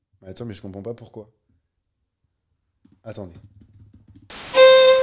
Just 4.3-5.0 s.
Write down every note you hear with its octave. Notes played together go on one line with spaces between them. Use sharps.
C5